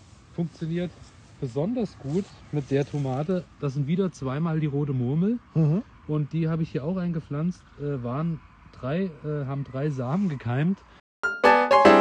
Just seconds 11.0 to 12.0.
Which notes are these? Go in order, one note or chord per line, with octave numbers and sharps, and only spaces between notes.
F6
B3 D5 G#5 A5
C#5 G#5 C6
G3 C4 D4 E4 G#4